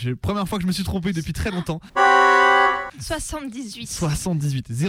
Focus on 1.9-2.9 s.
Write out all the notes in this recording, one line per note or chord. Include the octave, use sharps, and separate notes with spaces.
C4 F#4 G4 C#5 B5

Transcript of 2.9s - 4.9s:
78. 78.